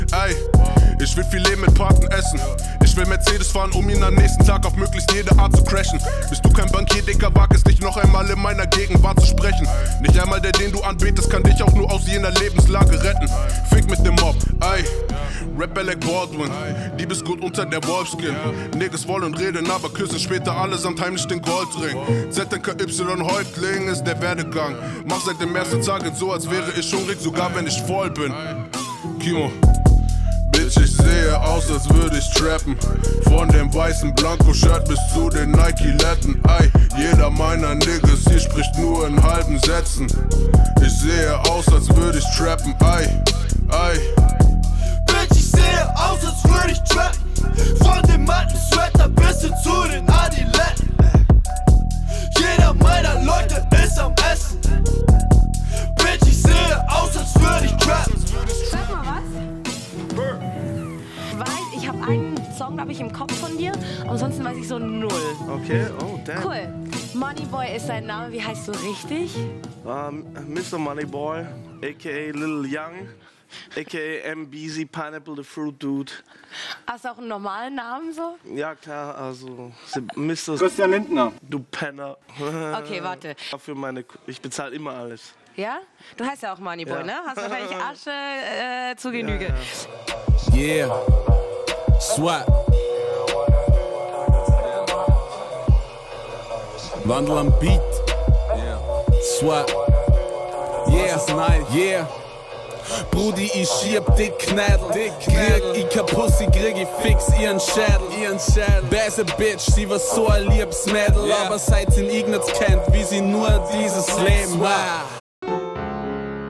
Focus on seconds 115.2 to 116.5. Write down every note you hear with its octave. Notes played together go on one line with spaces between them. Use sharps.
F#4
F3 A4
C#2
C#3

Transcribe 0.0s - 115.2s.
Ey, ich will Filet mit Paten essen. Ich will Mercedes fahren, um ihn am nächsten Tag auf möglichst jede Art zu crashen. Bist du kein Bankier, Dicker, wag es nicht noch einmal in meiner Gegenwart zu sprechen. Nicht einmal der, den du anbetest, kann dich auch nur aus jener Lebenslage retten. Fick mit dem Mob, ey. Rap Alec Baldwin, Liebesgut unter der Wolfskin. Niggas wollen reden, aber küssen später allesamt heimlich den Goldring. ZNKY Häuptling ist der Werdegang. Mach seit dem ersten Tag so, als wäre ich hungrig, sogar wenn ich voll bin. Kimo. Bitch, ich sehe aus, als würde ich trappen. Von dem weißen Blanko-Shirt bis zu den Nike-Letten. Ey, jeder meiner Niggas hier spricht nur in halben Sätzen. Ich sehe aus, als würde ich trappen. Ey, ey. Bitch, ich sehe aus, als würde ich trappen. Von dem alten Sweater bis hin zu den Adiletten. Jeder meiner Leute ist am Essen. Bitch, ich sehe aus, als würde ich trappen. Sag mal was. Song, glaube ich, im Kopf von dir. Ansonsten weiß ich so null. Okay, oh, damn. Cool. Moneyboy ist dein Name. Wie heißt du richtig? Um, Mr. Moneyboy, aka Little Young, aka M. Beezy Pineapple the Fruit Dude. Hast du auch einen normalen Namen so? Ja, klar, also Mr. Christian Lindner. Du Penner. Okay, warte. Für meine, ich bezahle immer alles. Ja? Du heißt ja auch Moneyboy, Ja. ne? Hast wahrscheinlich Asche äh, zu Genüge. Yeah. Swat. Wandel am Beat. Swat. Yeah, nice. Yeah. Brudi, ich schieb dick Knädel. Krieg ich kein Pussy, krieg ich fix ihren Schädel. Ihren Schädel. Beste Bitch, sie war so ein liebes Mädel. Aber seit sie Ignaz kennt, wie sie nur dieses Leben hat.